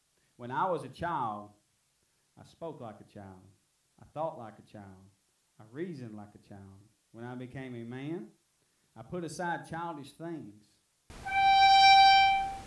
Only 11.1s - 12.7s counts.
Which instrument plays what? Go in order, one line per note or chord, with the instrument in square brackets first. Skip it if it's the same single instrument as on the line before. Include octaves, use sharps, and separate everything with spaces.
[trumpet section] G5